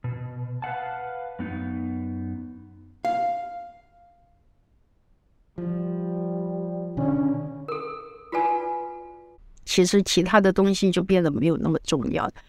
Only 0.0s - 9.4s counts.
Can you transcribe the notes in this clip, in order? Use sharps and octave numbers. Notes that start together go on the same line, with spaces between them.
B2
B4 F5 F#5 A5
F#2 B3 D#4
F5
F3 G3
B2 D3 D#3 C#4 D4
A4 A#4
F4 F#4 B4 D5 G#5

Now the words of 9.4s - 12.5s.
其实其他的东西就变得没有那么重要。